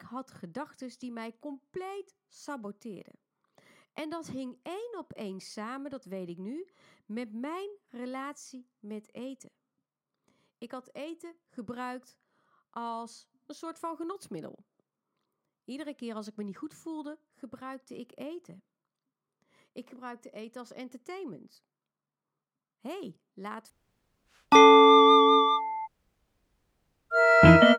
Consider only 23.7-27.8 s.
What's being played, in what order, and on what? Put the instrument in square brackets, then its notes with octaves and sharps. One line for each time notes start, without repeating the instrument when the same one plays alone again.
[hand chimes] C#4 A4 [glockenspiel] A5 C7 [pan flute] D6
[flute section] A#4 E5 F6
[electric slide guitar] F2 E3 D#4
A#3 B3 D#5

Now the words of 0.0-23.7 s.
had gedachtes die mij compleet saboteerden. En dat hing één op één samen, dat weet ik nu, met mijn relatie met eten. Ik had eten gebruikt als een soort van genotsmiddel. Iedere keer als ik me niet goed voelde, gebruikte ik eten. Ik gebruikte eten als entertainment. hey, laten